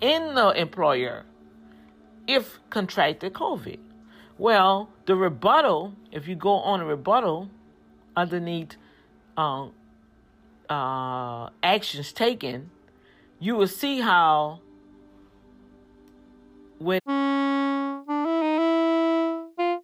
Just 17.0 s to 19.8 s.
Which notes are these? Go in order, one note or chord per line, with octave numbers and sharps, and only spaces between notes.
C#4
D4
E4
D#4
E4
F4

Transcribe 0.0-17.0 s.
and the employer if contracted COVID. Well, the rebuttal, if you go on a rebuttal underneath um, uh, actions taken, you will see how where